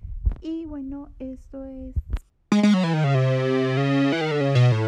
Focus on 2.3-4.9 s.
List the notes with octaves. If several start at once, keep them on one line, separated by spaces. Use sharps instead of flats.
G#3
G#3
F#3
E3
D#3
C#3
C3
C#3
E3
D#3
D3
C#3
B2
A2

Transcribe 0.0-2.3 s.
Y bueno, esto es